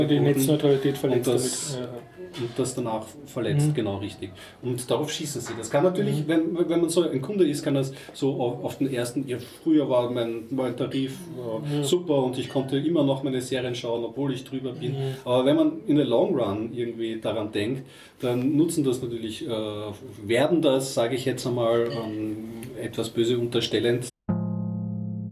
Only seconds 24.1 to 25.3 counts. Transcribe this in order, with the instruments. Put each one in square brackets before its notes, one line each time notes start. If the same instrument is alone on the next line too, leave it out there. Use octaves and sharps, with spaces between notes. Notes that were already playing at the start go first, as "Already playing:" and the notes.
[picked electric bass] A2 F3 G#3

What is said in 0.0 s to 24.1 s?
die Netzneutralität verletzt und das, damit. Und das danach verletzt, mhm. genau richtig. Und darauf schießen sie. Das kann natürlich, mhm. wenn, wenn man so ein Kunde ist, kann das so auf, auf den ersten, ja, früher war mein, mein Tarif äh, super und ich konnte immer noch meine Serien schauen, obwohl ich drüber bin. Mhm. Aber wenn man in der Long Run irgendwie daran denkt, dann nutzen das natürlich, äh, werden das, sage ich jetzt einmal, ähm, etwas böse unterstellend,